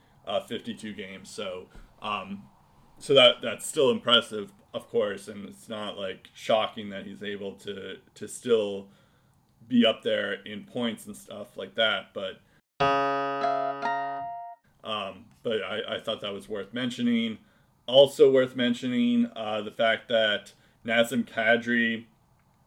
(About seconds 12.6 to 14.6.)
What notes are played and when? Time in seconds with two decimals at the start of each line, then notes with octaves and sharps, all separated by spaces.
12.80 C#3
13.41 E5 F5
13.82 F5 A#5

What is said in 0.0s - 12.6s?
uh, 52 games. So um, so that that's still impressive, of course, and it's not like shocking that he's able to to still be up there in points and stuff like that. But